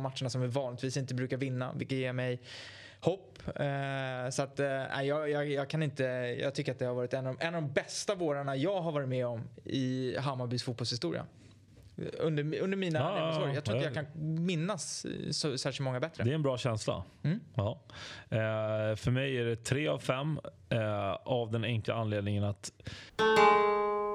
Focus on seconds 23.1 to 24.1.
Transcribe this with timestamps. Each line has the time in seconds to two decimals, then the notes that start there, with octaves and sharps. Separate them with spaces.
23.19 A3
23.36 G#3